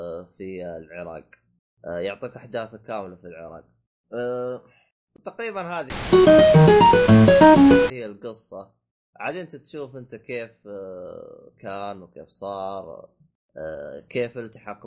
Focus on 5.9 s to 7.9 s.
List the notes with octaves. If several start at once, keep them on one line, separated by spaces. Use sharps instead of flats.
F#4
D#4
D#5
D#3
G#4
A#5
B4
A2
C#5
D#4
C#4
B4